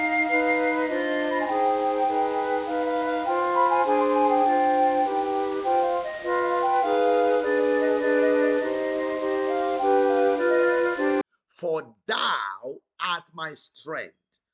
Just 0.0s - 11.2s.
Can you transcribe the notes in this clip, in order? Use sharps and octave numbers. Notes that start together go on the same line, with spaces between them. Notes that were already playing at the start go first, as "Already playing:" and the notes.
Already playing: D#4 F5
D#4 B4
D4 F4 C5 D#5
B5
G#5
D#4 G#4 C5 G5
D#4 G#4 B4
D#4 B4 F5
F5
F5
F4 C5 G5
B5
G#5
D4 G#4 C5 G#5
C6
G#5
G5
D4 F4 C5
D#4 G4 B4
F4 C5 G5
F5
D#5
F4 B4 D#5
F5
G5
D#4 G#4 B4 F5
D4 G#4 B4 D5
D5
D#5
D4 G#4 B4 D5
D#5
D5
D#4 G4 C5 D#5
D#4 G4 C5 D#5
F5
D4 G4 B4 G5
F5
F4 B4 D5
D#5
D5
D4 G4 C5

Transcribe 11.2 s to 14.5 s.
For thou art my strength.